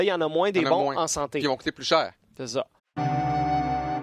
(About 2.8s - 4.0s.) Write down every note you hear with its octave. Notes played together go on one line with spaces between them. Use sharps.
C#2 C3 D#3 D4 F#5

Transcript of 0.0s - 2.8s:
il y en a moins des bons en santé. Qui vont coûter plus cher. C'est ça.